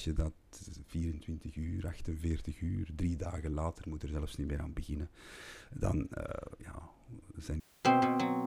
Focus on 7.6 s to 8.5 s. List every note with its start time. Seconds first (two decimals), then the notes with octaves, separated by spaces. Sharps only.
7.85 B2 C4
8.02 B2
8.19 F#3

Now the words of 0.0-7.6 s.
je dat 24 uur, 48 uur, drie dagen later moet er zelfs niet meer aan beginnen, dan eh, ja, zijn